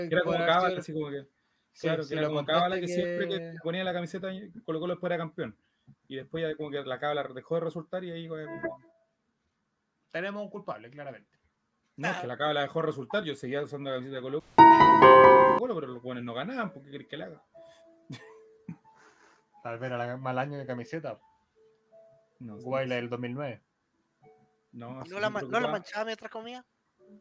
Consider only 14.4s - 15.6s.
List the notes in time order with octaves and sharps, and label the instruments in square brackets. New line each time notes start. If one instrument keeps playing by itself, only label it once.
[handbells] E4 [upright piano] A#5
[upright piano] B5
[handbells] G4 C5 [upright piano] C6
[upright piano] B5